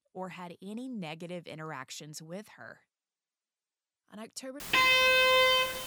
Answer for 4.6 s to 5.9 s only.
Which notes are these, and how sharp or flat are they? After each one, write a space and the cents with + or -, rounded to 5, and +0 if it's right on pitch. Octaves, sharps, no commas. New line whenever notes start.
C5 -25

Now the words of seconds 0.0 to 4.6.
or had any negative interactions with her. On October